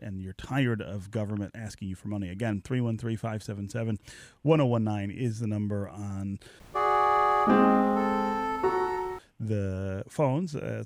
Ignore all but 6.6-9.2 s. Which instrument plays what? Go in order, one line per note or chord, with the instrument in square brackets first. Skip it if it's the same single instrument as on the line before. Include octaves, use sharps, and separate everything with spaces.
[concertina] F#4 G#4 D5
[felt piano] G#3 C4 [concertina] D#5
[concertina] A4
[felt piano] F#4 [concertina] A4 A#5